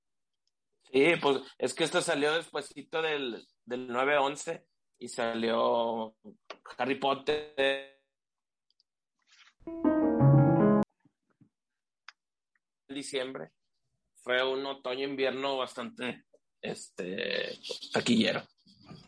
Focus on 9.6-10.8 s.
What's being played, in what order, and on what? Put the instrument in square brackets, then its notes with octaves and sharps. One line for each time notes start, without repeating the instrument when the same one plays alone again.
[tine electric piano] E4
[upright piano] D#4 [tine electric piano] E4
[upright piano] A#3 [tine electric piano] C#4
[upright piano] C#3 [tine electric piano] C#4
[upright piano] D#3 [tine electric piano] C#4
[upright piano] E3
[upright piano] G#3 [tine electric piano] E4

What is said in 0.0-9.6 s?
Sí, pues es que esto salió despuesito del, del 9-11 y salió Harry Potter